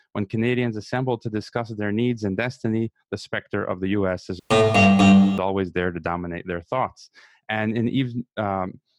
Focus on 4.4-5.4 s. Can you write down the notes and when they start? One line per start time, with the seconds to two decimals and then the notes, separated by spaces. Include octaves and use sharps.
4.51 A2
4.75 G2
4.99 G2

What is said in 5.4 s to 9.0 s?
always there to dominate their thoughts. And in Yves' um,